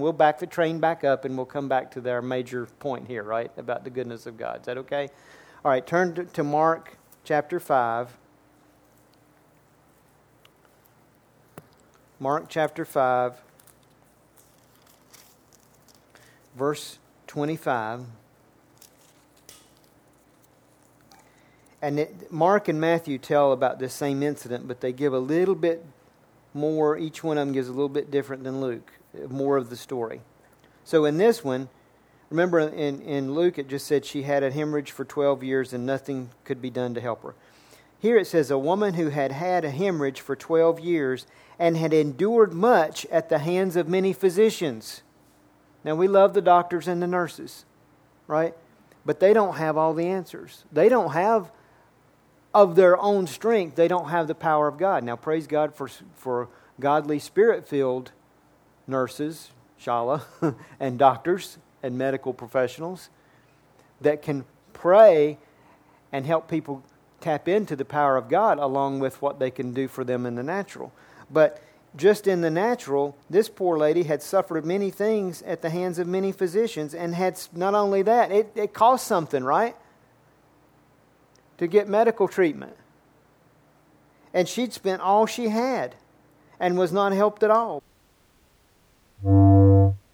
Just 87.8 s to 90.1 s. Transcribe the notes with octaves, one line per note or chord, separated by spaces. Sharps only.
G2